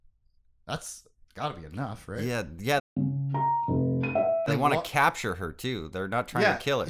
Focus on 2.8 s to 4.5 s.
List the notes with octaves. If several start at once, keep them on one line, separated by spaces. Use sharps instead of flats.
C#3
A#5
F1
D#7
E5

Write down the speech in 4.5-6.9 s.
They want to what- capture her too. They're not trying to kill her.